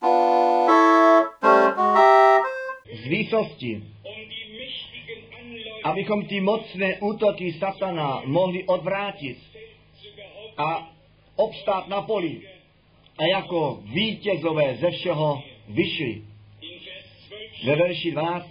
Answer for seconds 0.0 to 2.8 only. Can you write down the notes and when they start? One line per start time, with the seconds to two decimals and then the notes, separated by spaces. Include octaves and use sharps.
0.02 B3 D4 F4
0.67 E4 A4 C#5 E5
1.43 G3 A3 C#4 C5
1.77 G#3 F#4
1.95 G4 E5 A#5
2.44 C5